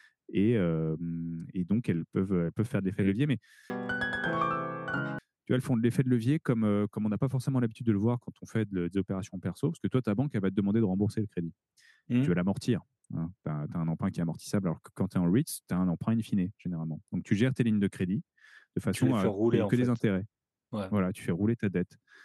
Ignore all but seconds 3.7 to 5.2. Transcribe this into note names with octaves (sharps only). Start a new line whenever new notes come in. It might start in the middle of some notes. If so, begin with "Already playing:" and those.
Already playing: B2 G3 B3 G#6
F#6
G#6
G#6
C3 E3 A3 C4 G6
C#6
D6
E6
F#6
C#3 E3 G#3 F6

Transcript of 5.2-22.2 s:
tu vois, elles font de l'effet de levier comme, euh, comme on n'a pas forcément l'habitude de le voir quand on fait des opérations perso, parce que toi, ta banque, elle va te demander de rembourser le crédit. Mmh. Tu vas l'amortir. Hein. Tu as, un emprunt qui est amortissable, alors que quand tu es en REITs, tu as un emprunt in fine, généralement. Donc, tu gères tes lignes de crédit de façon à rouler que des intérêts. Voilà, tu fais rouler ta dette.